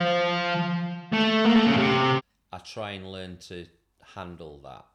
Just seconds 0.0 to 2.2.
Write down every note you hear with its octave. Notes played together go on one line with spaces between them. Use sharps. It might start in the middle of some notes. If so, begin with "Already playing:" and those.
Already playing: F3
A3
A#3
A3
C#3
C3